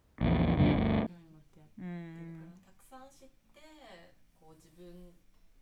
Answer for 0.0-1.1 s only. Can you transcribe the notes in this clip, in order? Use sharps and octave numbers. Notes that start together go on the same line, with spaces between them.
A#1 E2
C#2 F#2 A#2 D3
G1 D2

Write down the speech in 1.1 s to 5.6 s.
興味持ってやってうんうん。たくさん知ってこう自分